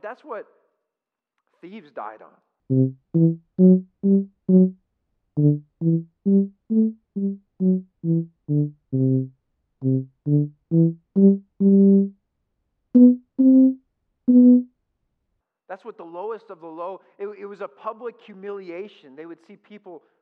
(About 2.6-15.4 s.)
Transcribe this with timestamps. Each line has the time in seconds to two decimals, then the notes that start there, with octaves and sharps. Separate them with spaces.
2.70 C3
3.14 E3
3.59 F#3
4.04 G3
4.49 F#3
5.37 D3
5.82 E3
6.26 G3
6.71 A3
7.16 G3
7.61 F#3
8.04 E3
8.49 D3
8.93 C3
9.83 C3
10.27 D3
10.72 E3
11.17 G3
11.61 G3
12.95 B3
13.40 C4
14.28 B3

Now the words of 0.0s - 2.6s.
that's what thieves died on.